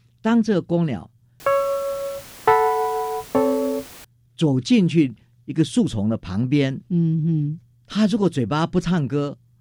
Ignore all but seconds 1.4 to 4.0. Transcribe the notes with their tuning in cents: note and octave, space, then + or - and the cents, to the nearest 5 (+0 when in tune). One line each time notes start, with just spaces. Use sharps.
C#5 +0 E6 +30
A4 +0 F#5 +0 B5 +0
C4 +0 A4 +0 C#5 +30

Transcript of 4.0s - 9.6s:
走进去一个树丛的旁边，嗯哼，它如果嘴巴不唱歌，